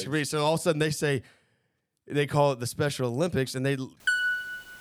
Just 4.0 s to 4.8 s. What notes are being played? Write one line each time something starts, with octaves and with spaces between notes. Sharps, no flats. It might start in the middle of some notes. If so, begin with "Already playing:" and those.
F#6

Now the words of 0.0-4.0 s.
for me. So all of a sudden they say they call it the Special Olympics, and they